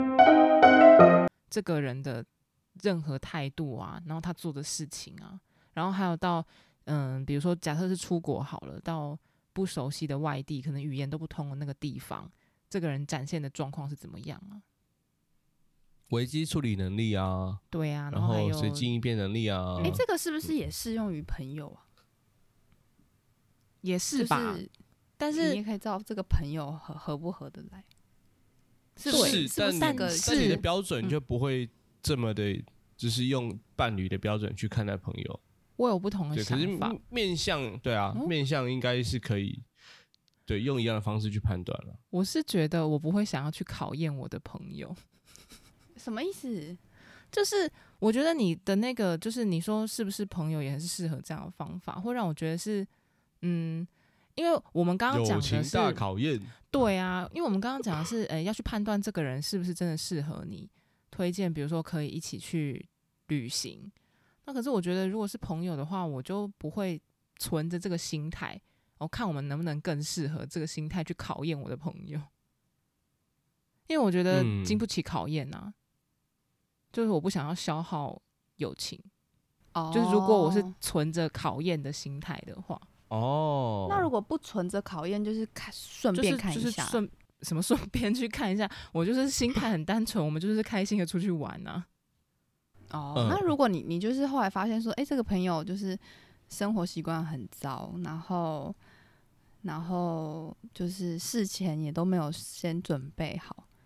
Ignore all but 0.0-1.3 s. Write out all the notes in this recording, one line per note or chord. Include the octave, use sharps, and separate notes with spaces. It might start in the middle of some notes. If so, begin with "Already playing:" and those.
Already playing: C4
F#5
D#4 G5
C4 F#5
E5
F3 D#5